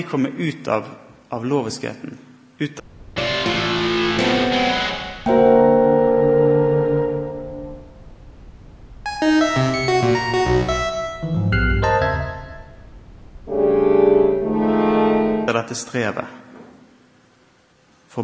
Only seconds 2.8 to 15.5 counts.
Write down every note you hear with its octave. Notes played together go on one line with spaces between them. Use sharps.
C3 F4 D5
A2 E3 F4
A2 C3 B3 C4
F#3 G#3
D3 A#3 F#4 A#4 C5 E5 G5
G#5
D#4
E5
C3
C#7
F#4
A#2
A#5
F#4
B1
E5
D#3 E3
G#2 F3
A#1 B3 G4 F6 F#6 C7
G2
A#4 C5 D#5 A5 A#5
D#2 C#3 C4 E5 G#6
C#3 G3 A3 D4 G4 G#4
D#3 F3 G#3 A3